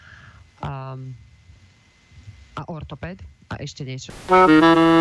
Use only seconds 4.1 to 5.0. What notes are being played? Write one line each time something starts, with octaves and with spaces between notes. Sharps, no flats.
F#3
D#3
E3
E3